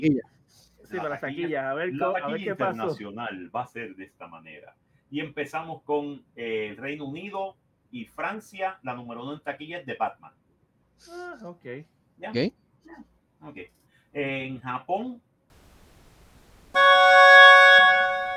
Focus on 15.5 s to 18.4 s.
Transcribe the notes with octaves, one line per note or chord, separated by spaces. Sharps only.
C#5 F#5 C#6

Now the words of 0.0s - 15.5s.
Taquilla. Sí, para las taquillas. A ver, La co- a ver taquilla qué pasó. internacional va a ser de esta manera. Y empezamos con eh, el Reino Unido y Francia. La número uno en taquilla es de Batman. Ah, ok. ¿ya? Ok. Ok. En Japón,